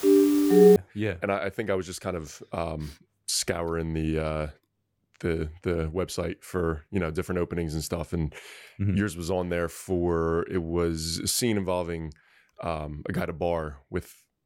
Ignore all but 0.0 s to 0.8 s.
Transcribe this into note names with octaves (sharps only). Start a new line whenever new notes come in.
D4 G4
F#3 G#4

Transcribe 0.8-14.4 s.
Yeah, yeah. And I, I think I was just kind of um, scouring the uh, the the website for you know different openings and stuff, and Mhm. yours was on there for it was a scene involving um, a guy at a bar with.